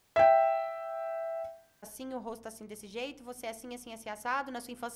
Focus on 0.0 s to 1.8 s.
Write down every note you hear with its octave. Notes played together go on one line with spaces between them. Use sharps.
E5 G5